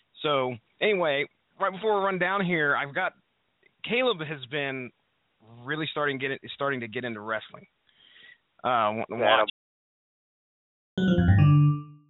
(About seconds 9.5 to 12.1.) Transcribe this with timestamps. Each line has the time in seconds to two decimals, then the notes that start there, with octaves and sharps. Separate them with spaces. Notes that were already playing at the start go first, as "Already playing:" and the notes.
10.98 F#3
11.08 F3
11.18 F2
11.28 G2
11.38 D3